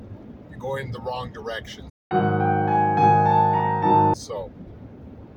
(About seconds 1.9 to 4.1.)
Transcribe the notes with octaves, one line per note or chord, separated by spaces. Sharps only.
G#2 D#3 F#3 F#5
G5
G#5
G#2 D#3 F#3 G#5
A5
A#5
G#2 D#3 F#3 A5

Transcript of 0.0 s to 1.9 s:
you're going in the wrong direction.